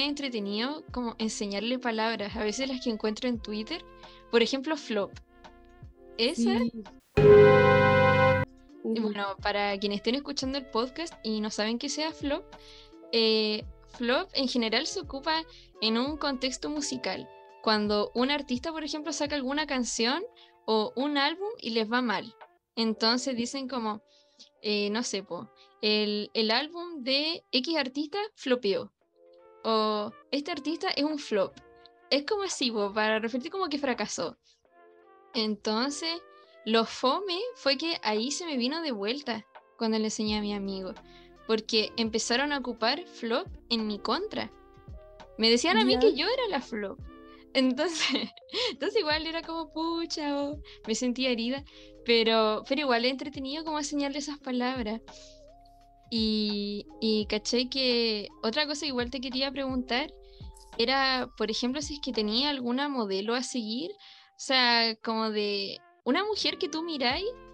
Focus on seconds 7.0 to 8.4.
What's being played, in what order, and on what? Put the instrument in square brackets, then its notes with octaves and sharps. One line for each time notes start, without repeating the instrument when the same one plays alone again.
[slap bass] G1 B2 [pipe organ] C4 B4 C5 [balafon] G#4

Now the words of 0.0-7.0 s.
he entretenido como enseñarle palabras, a veces las que encuentro en Twitter. Por ejemplo, flop. Esa,